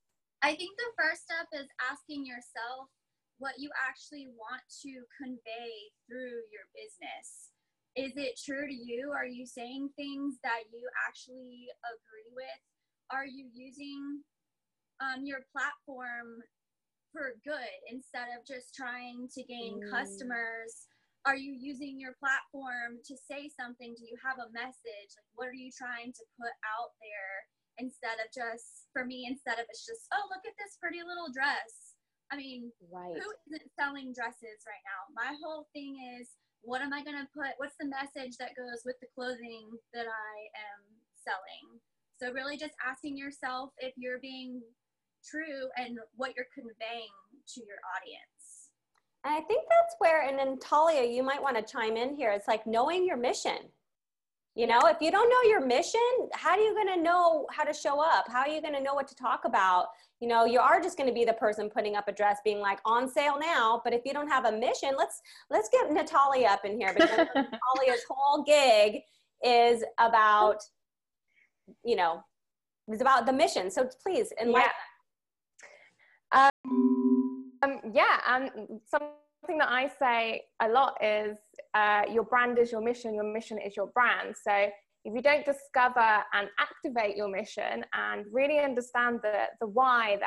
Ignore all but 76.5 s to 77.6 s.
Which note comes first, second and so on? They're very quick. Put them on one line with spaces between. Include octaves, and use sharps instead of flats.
C4 B3 G4